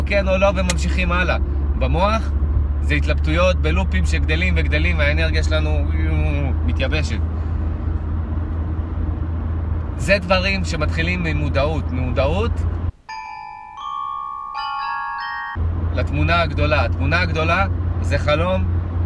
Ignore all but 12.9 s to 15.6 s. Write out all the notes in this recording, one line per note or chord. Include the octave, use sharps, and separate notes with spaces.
A5 B5 A6 D7
G#5
C#6 D6
G#5 A5 C#6 F6 A6 F#7
A#5 F6 G#6 A6
G6 A#6 G7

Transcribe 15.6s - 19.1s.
לתמונה הגדולה. התמונה הגדולה זה חלום,